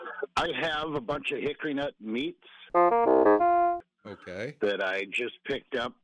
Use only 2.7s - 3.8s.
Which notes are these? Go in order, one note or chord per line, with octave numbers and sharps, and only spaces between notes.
F3
A#3
C2
G#2
F4